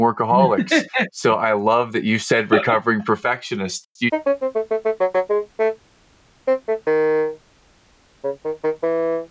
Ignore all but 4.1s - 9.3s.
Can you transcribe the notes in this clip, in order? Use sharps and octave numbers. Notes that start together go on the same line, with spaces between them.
D#4
C#4
C4
A3
A3
A3
F#3
F#3
G#3
A3
C4
A3
D#3
C#3
D#3
D#3
E3